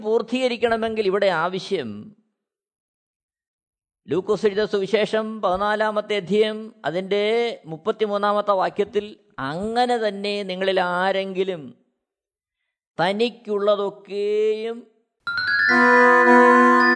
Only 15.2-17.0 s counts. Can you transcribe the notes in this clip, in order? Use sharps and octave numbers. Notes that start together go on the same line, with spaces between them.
F6
F#6
G#6
A6
B3 F4 B4 B6
B3 F4 B4
A6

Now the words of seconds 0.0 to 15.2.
പൂർത്തീകരിക്കണമെങ്കിൽ ഇവിടെ ആവശ്യം ലൂക്കോസ് എഴുത സുവിശേഷം പതിനാലാമത്തെ അധ്യയം അതിന്റെ മുപ്പത്തിമൂന്നാമത്തെ വാക്യത്തിൽ അങ്ങനെ തന്നെ നിങ്ങളിൽ ആരെങ്കിലും തനിക്കുള്ളതൊക്കെയും